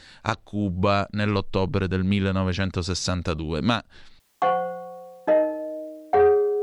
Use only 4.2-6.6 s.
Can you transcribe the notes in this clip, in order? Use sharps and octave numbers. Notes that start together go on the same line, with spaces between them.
C5 F#5 C#6
D#4 A#4 D#5
G#4 C#5 F#5